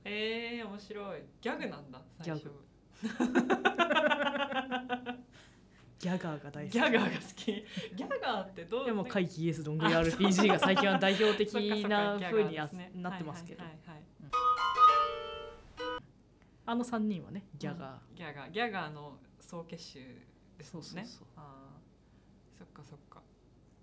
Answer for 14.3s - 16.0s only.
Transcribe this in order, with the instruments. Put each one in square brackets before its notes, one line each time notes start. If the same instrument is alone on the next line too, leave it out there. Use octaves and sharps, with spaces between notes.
[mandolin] B4 C#6 D#6
F5 B5 C6 F6
G#4 B4 F5 D#6
G4 A4 A#4 D5
D#4 B4